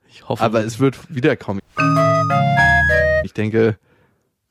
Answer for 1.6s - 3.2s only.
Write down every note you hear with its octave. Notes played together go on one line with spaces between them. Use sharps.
A#2 D#3 C#4 D#6
A2 E5
C#3 F3 G#3 F5
D#2 A#5 G#6
B4 D5 D#5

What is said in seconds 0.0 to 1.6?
ich hoffe, Aber es wird wiederkommen.